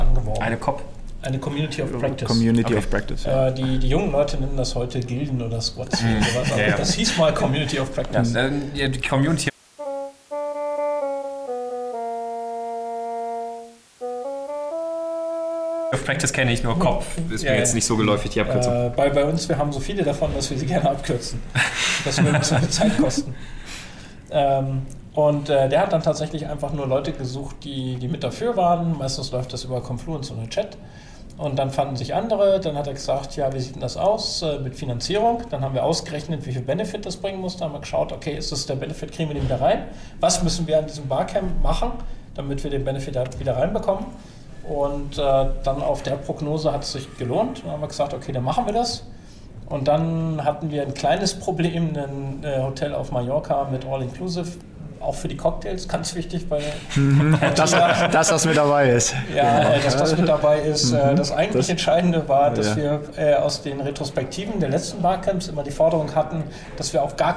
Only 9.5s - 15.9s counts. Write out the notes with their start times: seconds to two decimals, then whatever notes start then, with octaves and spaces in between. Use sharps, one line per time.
9.79 D4
9.85 C#4
10.31 D4
10.54 D4
10.77 D4
11.01 C#4
11.24 C#4
11.47 B3
11.70 B3
11.93 A#3
14.01 B3
14.24 C#4
14.48 D4
14.71 E4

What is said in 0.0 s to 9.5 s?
angeworben. Eine COP? Eine Community of Practice. Community okay. of Practice. Ja. Äh, die, die jungen Leute nennen das heute Gilden oder Squads mhm. oder sowas. Ja, ja. Das hieß mal Community of Practice. Ja, die Community